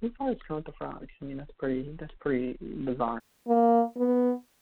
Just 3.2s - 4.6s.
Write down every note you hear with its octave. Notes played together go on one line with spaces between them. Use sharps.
A#3
B3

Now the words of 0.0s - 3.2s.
who fires Kermit the Frog? I mean, that's pretty that's pretty bizarre